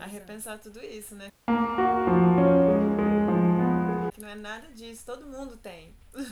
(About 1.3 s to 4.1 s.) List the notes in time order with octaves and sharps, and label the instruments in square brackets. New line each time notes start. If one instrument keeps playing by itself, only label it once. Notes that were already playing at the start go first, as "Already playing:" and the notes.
[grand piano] A#3
F#4
F3
C#4
G#3
G#3
F3
B3
G#4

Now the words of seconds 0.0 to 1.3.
a repensar tudo isso, né?